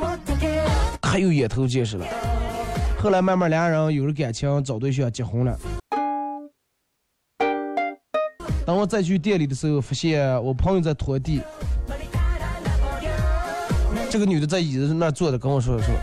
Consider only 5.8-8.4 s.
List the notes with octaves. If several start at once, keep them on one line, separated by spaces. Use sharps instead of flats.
D4 G#4 G#5
D4 G4 A#4 G5
F5
D#5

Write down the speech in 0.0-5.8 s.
可有野头见识了。后来慢慢俩人有了感情找对象结婚了。